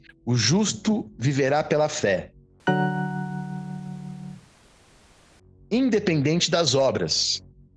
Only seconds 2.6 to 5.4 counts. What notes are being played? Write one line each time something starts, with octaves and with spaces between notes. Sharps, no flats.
D3 F#3 F#5 A#5 F#6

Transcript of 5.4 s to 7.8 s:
independente das obras.